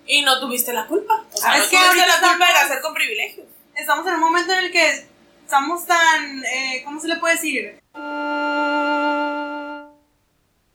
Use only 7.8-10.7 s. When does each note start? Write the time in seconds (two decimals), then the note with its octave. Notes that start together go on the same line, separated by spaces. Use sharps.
8.00 D4 F6